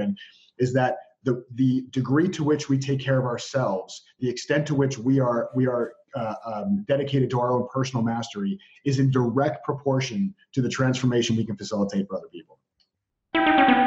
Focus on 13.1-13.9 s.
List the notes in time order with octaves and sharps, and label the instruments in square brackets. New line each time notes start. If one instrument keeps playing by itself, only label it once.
[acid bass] E4 [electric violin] G5
[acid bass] D#4
C#4
B3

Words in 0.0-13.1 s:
in, is that the, the degree to which we take care of ourselves, the extent to which we are we are uh, um, dedicated to our own personal mastery is in direct proportion to the transformation we can facilitate for other people